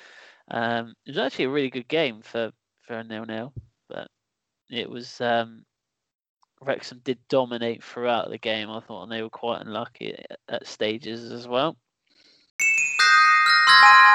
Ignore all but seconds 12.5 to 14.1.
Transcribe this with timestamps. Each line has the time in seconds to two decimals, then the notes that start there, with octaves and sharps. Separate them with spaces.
12.60 C#7 E7
12.78 D#7
12.99 D#6 F#6 G6 A#6 C7
13.46 F6 F#6 A#6
13.67 C6 E6 F6 G#6 A#6
13.83 G#5 D#7